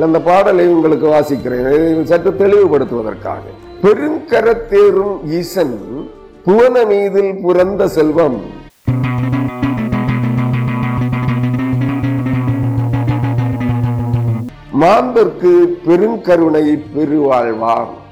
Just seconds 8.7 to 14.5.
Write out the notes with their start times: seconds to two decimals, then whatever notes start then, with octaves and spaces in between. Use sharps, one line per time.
8.87 B2 C#4
9.03 B2
9.18 B2 C4
9.32 B2 C#4
9.48 B2
9.62 B2 C#4
9.77 B2 A3
9.92 B2 G#3
10.08 B2 G#3
10.23 B2 A3
10.37 B2
10.53 B2
10.67 B2
10.82 B2
10.97 B2 B3
11.12 B2 A#3
11.22 B3
11.27 B2 A#3
11.43 B2 B3
11.53 B3
11.58 B2 C4
11.72 B2
11.81 C#4
11.88 B2
12.02 B2 C#4
12.18 B2
12.26 C4
12.33 B2
12.47 A#2 C#4
12.62 A#2
12.77 A#2
12.93 A#2 C#4
13.07 A#2 D4
13.22 A#2 C#4
13.38 A#2 C4
13.52 A#2
13.60 B3
13.68 A#2
13.83 A#2
13.98 A#2
14.13 A#2
14.27 A2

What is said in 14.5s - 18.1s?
மாந்தர்க்கு பெருங்கருணை பெருவாழ்வாம்.